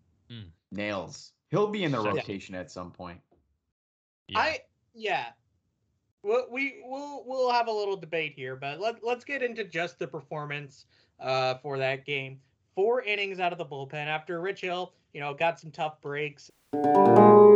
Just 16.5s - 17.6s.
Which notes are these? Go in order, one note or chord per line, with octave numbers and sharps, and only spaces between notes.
D3
D3
G3
A#2
G#3